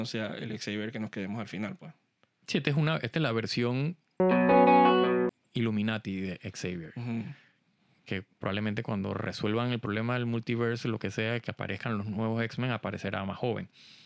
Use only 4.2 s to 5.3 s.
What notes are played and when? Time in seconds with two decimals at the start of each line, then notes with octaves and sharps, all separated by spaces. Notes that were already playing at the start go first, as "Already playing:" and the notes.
Already playing: F#3
4.31 B2
4.49 B3 C#4
4.67 C#4
4.85 F#4
5.04 B2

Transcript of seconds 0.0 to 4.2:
sea el Xavier que nos quedemos al final, pues. sí esta, es una, esta es la versión